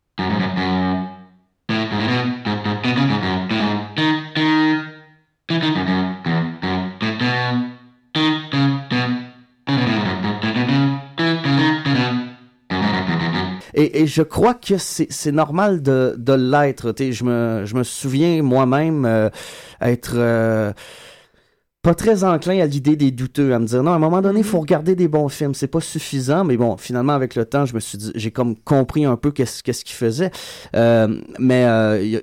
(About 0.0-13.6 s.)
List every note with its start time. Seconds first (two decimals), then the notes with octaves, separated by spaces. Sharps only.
0.19 F#2
0.30 G#2
0.39 F#2
0.57 F#2
1.70 A2
1.92 G#2
2.00 A2
2.08 B2
2.46 G#2
2.66 G#2
2.85 B2
2.97 C#3
3.10 G#2
3.23 F#2
3.51 A2
3.60 G#2
3.98 D#3
4.37 D#3
5.50 E3
5.63 D#3
5.76 F#2
5.88 F#2
6.26 E2
6.63 F#2
7.02 A2
7.21 B2
8.16 D#3
8.53 C#3
8.92 B2
9.69 C#3
9.78 B2
9.87 A2
9.97 G#2
10.05 F#2
10.24 G#2
10.43 A2
10.56 B2
10.69 C#3
11.19 E3
11.45 C#3
11.57 D#3
11.86 C#3
11.95 B2
12.71 F#2
12.82 G#2
12.93 F#2
13.08 E2
13.21 E2
13.34 F#2